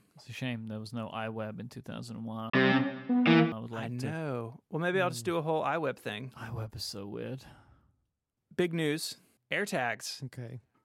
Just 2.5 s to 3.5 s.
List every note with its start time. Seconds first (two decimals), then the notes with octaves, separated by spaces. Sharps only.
2.54 C3 G3
2.72 C#4
3.09 B3
3.26 E3 A#3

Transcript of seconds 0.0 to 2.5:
It's a shame there was no iWeb in 2001.